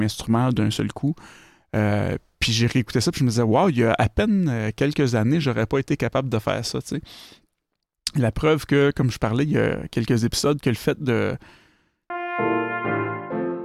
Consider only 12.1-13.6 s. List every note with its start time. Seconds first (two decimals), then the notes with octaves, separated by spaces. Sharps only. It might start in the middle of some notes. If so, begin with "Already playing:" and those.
Already playing: F4
12.38 A#2 G3 A#3 E4 A4
12.84 A2 E3 A3 D4 G4
13.30 F3 A3 C4